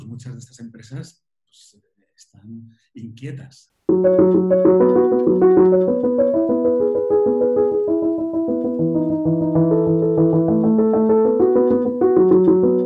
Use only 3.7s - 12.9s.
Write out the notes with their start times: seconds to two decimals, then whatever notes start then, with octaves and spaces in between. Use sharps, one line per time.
3.89 F#3
4.04 C#5
4.19 F#3
4.34 F#3
4.50 C#5
4.65 F#3
4.80 B3
4.95 F#4
5.11 B3
5.27 F#3
5.41 F#4
5.57 F#3
5.72 C#5
5.87 B3
6.03 B3
6.18 C#5
6.34 E4
6.49 B3
6.65 B4
6.80 G#4
6.95 B4
7.10 G#4
7.26 B3
7.41 B4
7.56 G#4
7.71 G#4
7.87 E4
8.02 E4
8.18 E4
8.33 E4
8.48 B3
8.64 B3
8.79 E3
8.95 D#4
9.09 D#4
9.25 E3
9.41 D#4
9.55 E3
9.71 A4
9.87 E3
10.02 A4
10.17 E3
10.33 E3
10.48 A3
10.64 A3
10.78 A4
10.93 A3
11.09 A4
11.25 B3
11.40 F#4
11.55 B3
11.70 B3
11.85 B3
12.01 F#4
12.16 F#3
12.31 F#3
12.47 F#3
12.63 B3